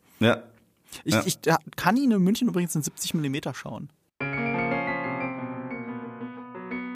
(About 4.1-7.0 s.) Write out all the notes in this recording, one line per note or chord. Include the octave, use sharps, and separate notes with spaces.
C#3 D7
C#7
A#3
D7
F3 C#7
C#4 C7
F3 B6
C3 C7
C4 D7
B2
B2
A#2 C#7
B3
B3
B3
B3
F#3
B3 C#7